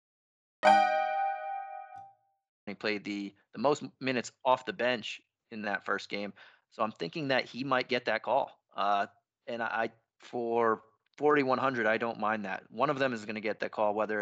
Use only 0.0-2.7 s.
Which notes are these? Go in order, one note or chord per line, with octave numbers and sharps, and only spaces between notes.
D#5 F#5 G5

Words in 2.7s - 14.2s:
He played the the most minutes off the bench in that first game. So I'm thinking that he might get that call. Uh, and I, for 4,100, I don't mind that. One of them is going to get that call, whether